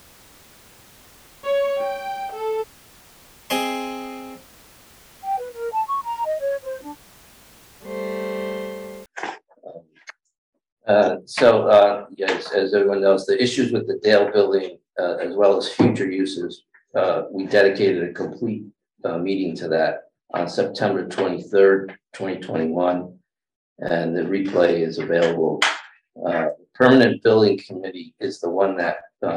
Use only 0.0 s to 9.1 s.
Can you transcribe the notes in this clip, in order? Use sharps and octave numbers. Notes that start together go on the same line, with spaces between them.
C#5
G5
A4
C4 G#4 D#5 C6
G5
B4
A#4
A5
C#6
A#5
D#5
C#5
C5
D4
G3 A3 C5